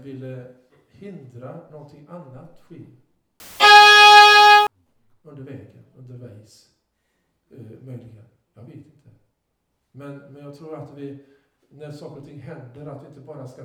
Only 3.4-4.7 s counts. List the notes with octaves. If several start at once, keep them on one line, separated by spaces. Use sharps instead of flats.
G#4 G#5